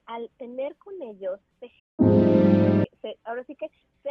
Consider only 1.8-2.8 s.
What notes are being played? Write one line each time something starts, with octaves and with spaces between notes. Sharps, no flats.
G#2 F3 G3 A3 C4 D#4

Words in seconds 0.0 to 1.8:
al tener con ellos,